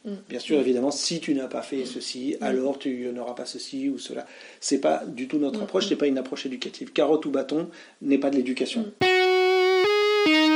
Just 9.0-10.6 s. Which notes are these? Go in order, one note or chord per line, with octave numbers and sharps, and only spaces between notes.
F#4
G#4
D#4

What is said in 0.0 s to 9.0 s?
Mm. Bien sûr, évidemment, si tu n'as pas fait ceci, mm. alors tu n'auras pas ceci ou cela. C'est pas du tout notre mm. approche, c'est pas une approche éducative. Carotte ou bâton n'est pas de l'éducation.